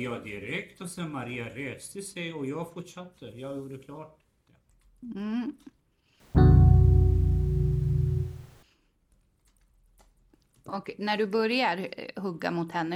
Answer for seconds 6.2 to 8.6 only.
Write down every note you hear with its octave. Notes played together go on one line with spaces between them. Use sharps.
A#1 F2 B2 D3 F#4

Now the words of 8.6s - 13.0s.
Och när du börjar eh, hugga mot henne,